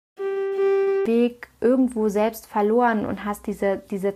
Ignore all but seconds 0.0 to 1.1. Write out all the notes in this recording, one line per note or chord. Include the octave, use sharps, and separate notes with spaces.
G4
G4